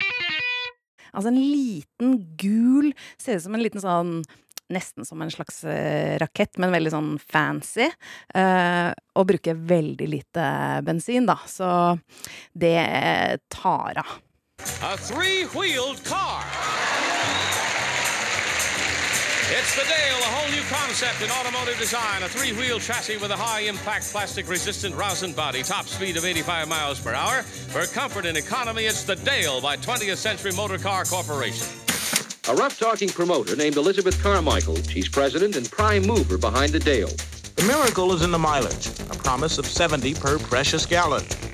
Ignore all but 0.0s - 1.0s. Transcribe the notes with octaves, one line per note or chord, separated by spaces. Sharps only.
G4
B4
F4
D#4
B4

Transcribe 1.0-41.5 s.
Altså en liten gul Ser ut som en liten sånn nesten som en slags eh, rakett, men veldig sånn fancy. eh, og bruker veldig lite bensin, da. Så det tar av. A three wheeled car. It's the Dale, a whole new concept in automotive design. A three wheel chassis with a high impact plastic resistant rosin body, top speed of 85 miles per hour. For comfort and economy, it's the Dale by 20th Century Motor Car Corporation. A rough talking promoter named Elizabeth Carmichael. She's president and prime mover behind the Dale. The miracle is in the mileage, a promise of 70 per precious gallon.